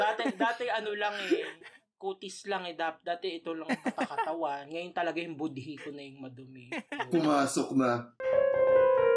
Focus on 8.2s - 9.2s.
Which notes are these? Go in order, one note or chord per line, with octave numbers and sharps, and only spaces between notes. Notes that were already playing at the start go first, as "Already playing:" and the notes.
Already playing: C5
C#5
C5
C5
B4
A#4